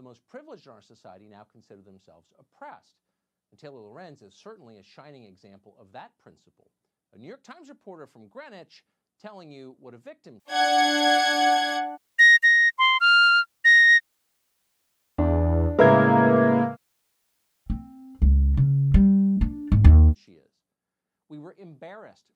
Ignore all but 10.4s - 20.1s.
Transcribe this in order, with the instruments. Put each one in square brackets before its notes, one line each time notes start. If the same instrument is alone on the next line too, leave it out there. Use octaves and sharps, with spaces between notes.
[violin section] D4 F#5 G#6
[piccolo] A#6
A#6
C6
F6
A#6
[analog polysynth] E2 [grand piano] D4
[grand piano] A2 C#3 G#3 [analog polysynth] A#3 [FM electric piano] B4 E5 G#6
[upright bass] C4
C#2
C#3
G3
D4
G#1
D#2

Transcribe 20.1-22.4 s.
she is. We were embarrassed